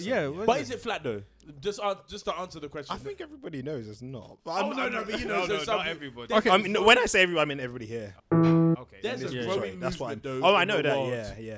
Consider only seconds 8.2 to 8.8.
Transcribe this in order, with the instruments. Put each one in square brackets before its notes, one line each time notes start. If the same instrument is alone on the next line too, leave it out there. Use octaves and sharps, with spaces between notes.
[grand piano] E3